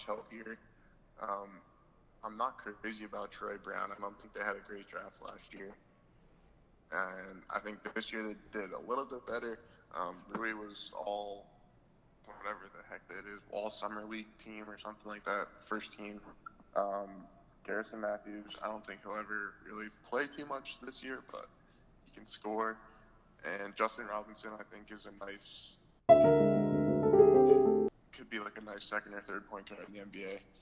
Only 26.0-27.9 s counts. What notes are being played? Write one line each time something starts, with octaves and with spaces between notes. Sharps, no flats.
D2 E5
D3 A#4
G#3
G#3
D2
D2
D2 A4
G4
D2 G#4
C4 G4
C4 G#4
A3 A4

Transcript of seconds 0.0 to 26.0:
help here. Um, I'm not crazy about Troy Brown. I don't think they had a great draft last year. And I think this year they did a little bit better. Um, Rui was all, whatever the heck that is, all summer league team or something like that, first team. Um, Garrison Matthews, I don't think he'll ever really play too much this year, but he can score. And Justin Robinson, I think, is a nice,